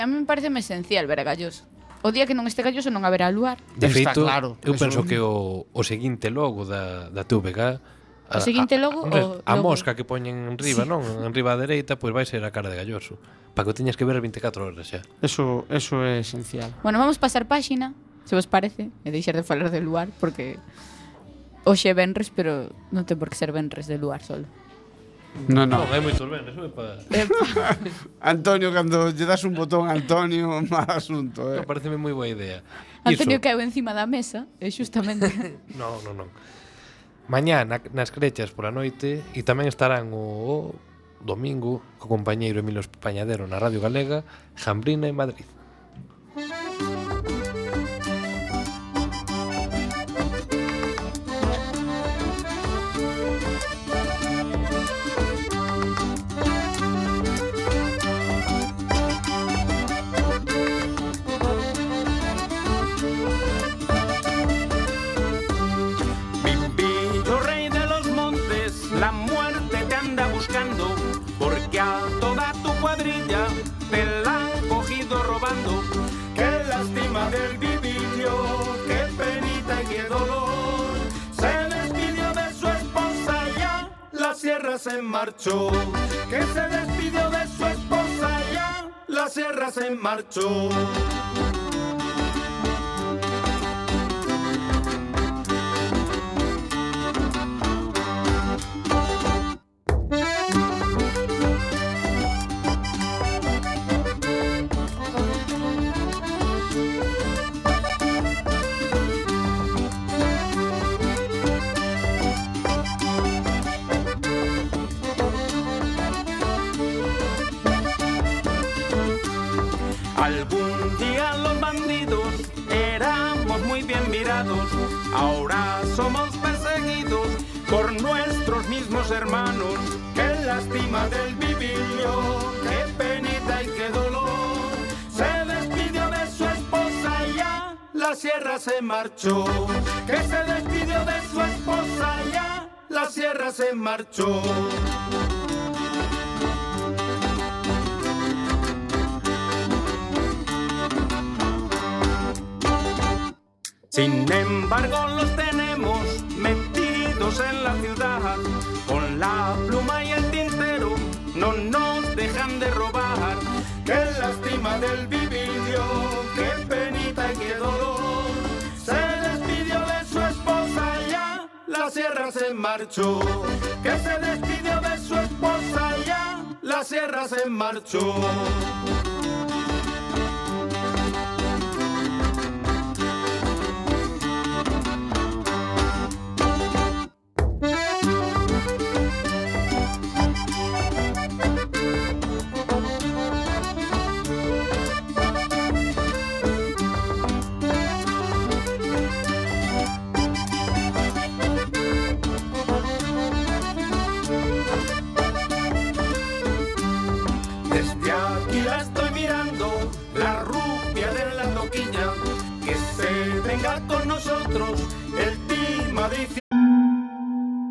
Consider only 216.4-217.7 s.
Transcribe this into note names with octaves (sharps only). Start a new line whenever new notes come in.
A#3 B3 G5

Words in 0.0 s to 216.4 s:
mí me parece esencial ver a Galloso. O día que non este Galloso non haberá luar. De feito, claro, eu penso un... que o, o seguinte logo da, da TVG O seguinte logo... A, a, a, logo. mosca que poñen en riba, sí. non? En riba a dereita, pois vai ser a cara de Galloso. Para que o teñas que ver 24 horas xa. Eso, eso é esencial. Bueno, vamos pasar páxina, se vos parece, e deixar de falar de luar, porque... Oxe venres, pero non ten por que ser venres de luar solo. No, no. no hai moitos ben, eso é para... Antonio, cando lle das un botón a Antonio, mal asunto, eh. No, pareceme moi boa idea. Antonio Iso. caeu encima da mesa, e eh, Non, non, non mañá na, nas crechas pola noite e tamén estarán o, o domingo co compañeiro Emilio Españadero na Radio Galega, Jambrina e Madrid. Marchó, que se despidió de su esposa ya, la sierra se marchó. Ahora somos perseguidos por nuestros mismos hermanos. Qué lástima del vivillo, qué penita y qué dolor. Se despidió de su esposa ya, la sierra se marchó. Que se despidió de su esposa ya, la sierra se marchó. Sin embargo los tenemos metidos en la ciudad con la pluma y el tintero no nos dejan de robar. Qué lástima del vivillo, qué penita y qué dolor. Se despidió de su esposa ya, la sierra se marchó. Que se despidió de su esposa ya, la sierra se marchó. Y